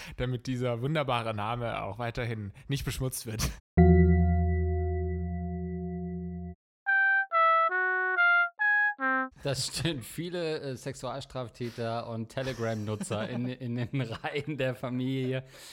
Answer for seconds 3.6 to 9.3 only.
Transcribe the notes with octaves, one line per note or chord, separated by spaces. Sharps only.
E2 F3 F#4 F5 B6
G5
E5
F#4
F5
G#5
C4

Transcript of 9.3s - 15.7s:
Das stimmt. Viele äh, Sexualstraftäter und Telegram-Nutzer in, in den Reihen der Familie.